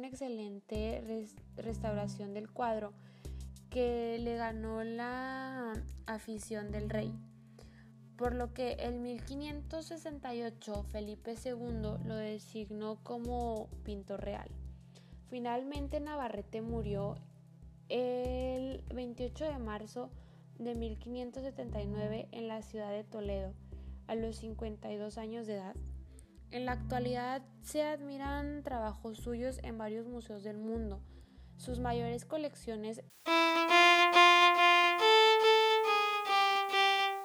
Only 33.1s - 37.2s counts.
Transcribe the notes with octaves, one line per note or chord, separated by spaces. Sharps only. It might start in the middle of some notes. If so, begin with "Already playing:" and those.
E4
F4
F4
F4
A4
A4
G#4
G4
G4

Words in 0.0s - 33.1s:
una excelente restauración del cuadro, que le ganó la afición del rey, por lo que en 1568 Felipe II lo designó como pintor real. Finalmente Navarrete murió el 28 de marzo de 1579 en la ciudad de Toledo, a los 52 años de edad. En la actualidad se admiran trabajos suyos en varios museos del mundo. Sus mayores colecciones